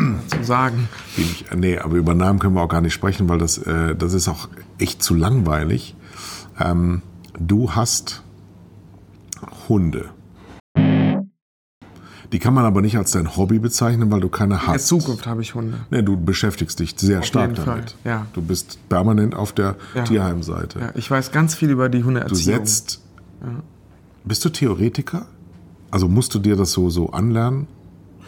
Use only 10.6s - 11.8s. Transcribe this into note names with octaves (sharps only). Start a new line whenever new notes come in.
G#2 D#3 G3 C4